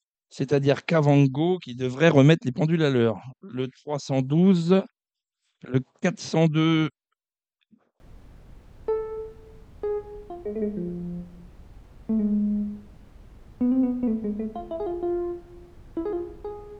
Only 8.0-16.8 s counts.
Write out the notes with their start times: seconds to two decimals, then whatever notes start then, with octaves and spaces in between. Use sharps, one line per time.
8.88 A4
9.83 G#4
10.30 F4
10.45 G#3
10.56 A3
10.62 G#3
10.77 F3
12.09 A3
12.19 G#3
13.61 B3
13.72 C4
13.83 B3
14.03 B3
14.07 A3
14.24 G#3
14.39 A3
14.55 F4
14.71 E4
14.80 G#4
14.86 F4
15.03 F4
15.97 E4
16.05 G#4
16.13 F4
16.45 G#4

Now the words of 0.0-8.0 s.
c'est-à-dire Cavango qui devrait remettre les pendules à l'heure. Le 312, le 402,